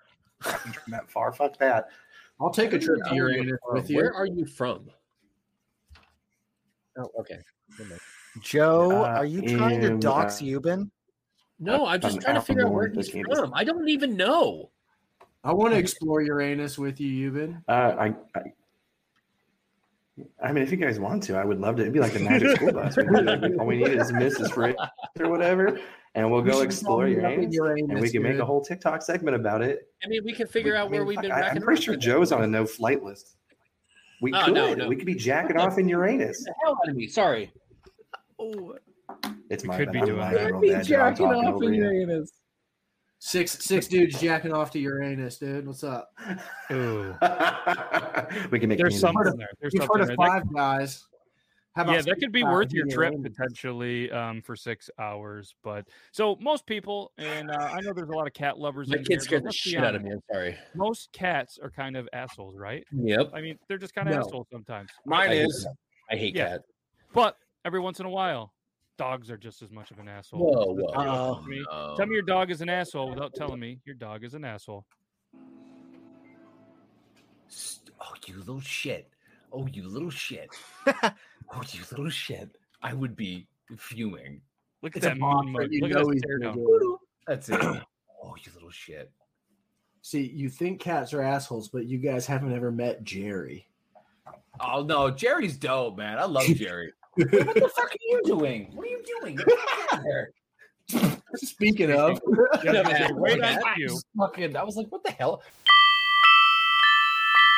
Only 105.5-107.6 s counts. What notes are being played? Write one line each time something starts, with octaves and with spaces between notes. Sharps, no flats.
D6 B6 G7
E6 B6 E7 G7
A6 G7
D6 B6 G7